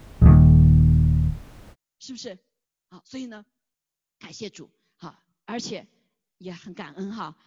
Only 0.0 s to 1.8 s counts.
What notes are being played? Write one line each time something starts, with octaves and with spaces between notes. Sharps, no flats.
D#1 D#2